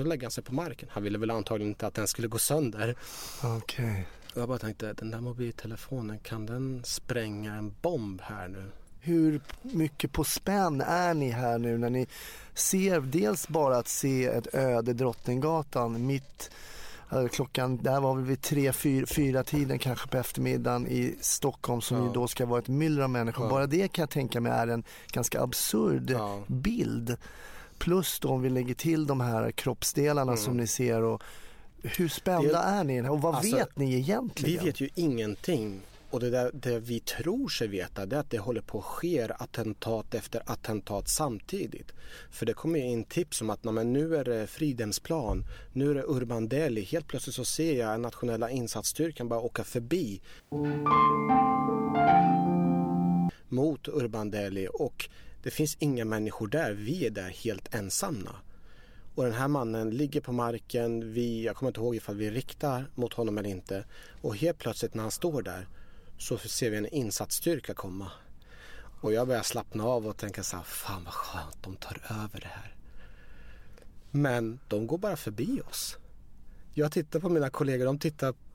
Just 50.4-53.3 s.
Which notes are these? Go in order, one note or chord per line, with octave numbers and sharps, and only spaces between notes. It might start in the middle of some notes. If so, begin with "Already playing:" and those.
D3
D3
D6
A3 C6
A3
C4 G5
D3
A3
D3
F5
F3 G5
C4
F3
C4
F3
F3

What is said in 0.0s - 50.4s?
lägger han sig på marken. Han ville väl antagligen inte att den skulle gå sönder. Okej. Okay. Jag bara tänkte, den där mobiltelefonen, kan den spränga en bomb här nu? Hur mycket på spänn är ni här nu när ni ser dels bara att se ett öde Drottninggatan mitt klockan, det här var väl vid tre, fyra, fyra tiden kanske på eftermiddagen i Stockholm som ja. ju då ska vara ett myller av människor. Ja. Bara det kan jag tänka mig är en ganska absurd ja. bild. Plus då om vi lägger till de här kroppsdelarna mm. som ni ser och hur spända det, är ni och vad alltså, vet ni egentligen? Vi vet ju ingenting och det, där, det vi tror sig veta det är att det håller på att ske attentat efter attentat samtidigt. För det kommer in tips om att men nu är det Fridhemsplan, nu är det Urban Deli. Helt plötsligt så ser jag nationella insatsstyrkan bara åka förbi